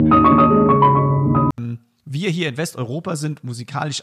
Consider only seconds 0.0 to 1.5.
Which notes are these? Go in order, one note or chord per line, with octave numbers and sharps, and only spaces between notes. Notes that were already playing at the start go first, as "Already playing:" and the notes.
Already playing: D#2 D#3
D#2 D#6
C#6
D#2
D#6
G#3
C#3 C#6
B5
C#3
C#6
C#3
D#2
D#6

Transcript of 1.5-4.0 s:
Mhm wir hier in Westeuropa sind musikalisch